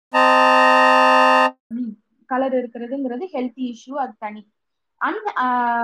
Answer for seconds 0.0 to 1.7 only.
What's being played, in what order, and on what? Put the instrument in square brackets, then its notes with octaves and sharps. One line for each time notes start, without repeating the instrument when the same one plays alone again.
[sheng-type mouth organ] C4 D#5 A5 A#5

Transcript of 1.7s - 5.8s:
கலர் இருக்கிறதுங்கிறது ஹெல்த்தி இஷ்யூ அது தனி. அண்ட்